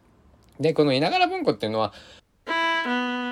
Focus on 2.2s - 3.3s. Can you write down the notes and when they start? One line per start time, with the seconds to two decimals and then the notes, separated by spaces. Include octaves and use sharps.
2.48 E4
2.88 B3